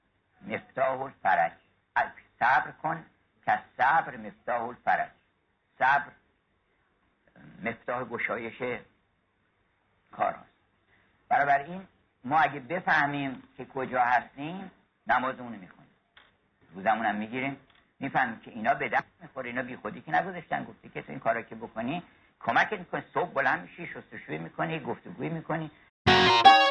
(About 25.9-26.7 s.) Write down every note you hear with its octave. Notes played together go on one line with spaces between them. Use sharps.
F#2 A#3 F#4
F4 A#5
D#4 F#4 C#5 G5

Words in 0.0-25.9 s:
مفتاح الفرج. صبر کن که صبر مفتاح الفرج. صبر مفتاح گشایش کار هست این ما اگه بفهمیم که کجا هستیم نمازمون می‌خونیم. روزمون هم می‌گیریم. می‌فهمیم که اینا به دست می‌خوره اینا بی خودی که نگذاشتن. گفتی که تو این کارا که بکنی کمکت می‌کنی. صبح بلند میشی شستشوی می‌کنی گفتگوی می‌کنی.